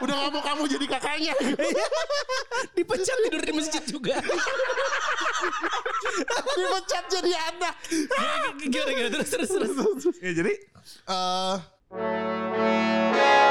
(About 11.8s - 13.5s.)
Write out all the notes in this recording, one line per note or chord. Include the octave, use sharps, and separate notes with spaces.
A2 F#3 A3
A2 F#3 A3
B2 G#3 C#4 F4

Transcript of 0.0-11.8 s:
Udah gak mau kamu jadi kakaknya. Dipecat tidur di masjid juga. Dipecat jadi anak. Gimana gimana terus terus terus. ya jadi eh